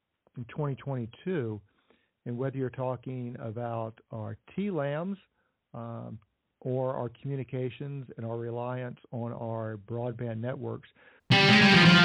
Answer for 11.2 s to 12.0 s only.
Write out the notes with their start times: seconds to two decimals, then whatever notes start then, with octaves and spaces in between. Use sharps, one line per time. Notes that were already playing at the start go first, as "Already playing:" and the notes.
11.31 G3
11.49 G#3
11.61 G3
11.73 F3
11.85 F3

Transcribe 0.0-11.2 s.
in 2022, and whether you're talking about our TLAMs um, or our communications and our reliance on our broadband networks,